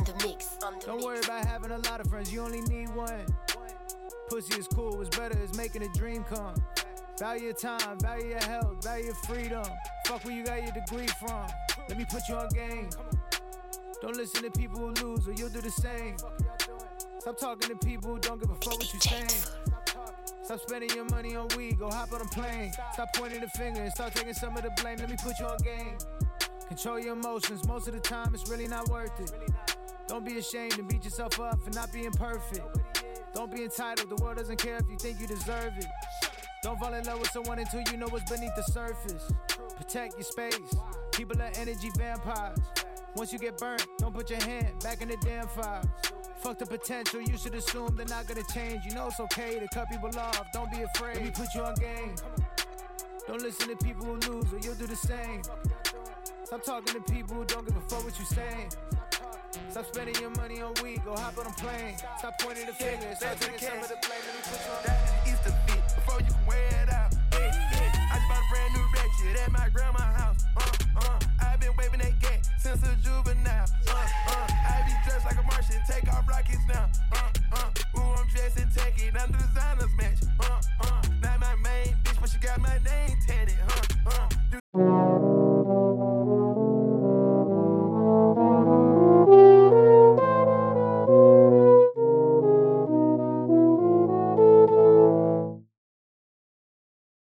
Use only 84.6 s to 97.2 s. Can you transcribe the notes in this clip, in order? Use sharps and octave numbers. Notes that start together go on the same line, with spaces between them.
C3 D#3 F#3
G3
B2 G3
G3
G#3
C3 D#3 A3
G3
A2 E3 G3
A3
A2 E3 A#3
B3
F4
B2 G4
A#4
A2 E3 C5
C5
B4
B2 C5
B4
C3 D#3 A#4
G#4
B2 D#4
D#4
E4
A2 E3 F4
F#4
A4
A2 E3 A4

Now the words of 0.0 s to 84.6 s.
the mix. On the Don't mix. worry about having a lot of friends, you only need one. Pussy is cool, what's better is making a dream come. Value your time, value your health, value your freedom. Fuck where you got your degree from. Let me put you on game. Don't listen to people who lose, or you'll do the same. Stop talking to people who don't give a fuck what you saying. Stop spending your money on weed, go hop on a plane. Stop pointing the finger and start taking some of the blame. Let me put you on game. Control your emotions, most of the time it's really not worth it. Don't be ashamed and beat yourself up for not being perfect. Don't be entitled, the world doesn't care if you think you deserve it. Don't fall in love with someone until you know what's beneath the surface. Protect your space. People are energy vampires. Once you get burnt, don't put your hand back in the damn fire. Fuck the potential, you should assume they're not gonna change. You know it's okay to cut people off, don't be afraid. Let me put you on game. Don't listen to people who lose, or you'll do the same. Stop talking to people who don't give a fuck what you saying. Stop spending your money on weed, go hop on a plane. Stop pointing the finger, start taking some of the blame. Let me put you on That is the fit before you can wear it out. Yeah, yeah. I just bought a brand new ratchet at my grandma's take off rockets now. Uh, uh. Ooh, I'm dressed in tacky, none of the designers match. Uh, uh. Not my main bitch, but she got my name tatted. Uh, uh. You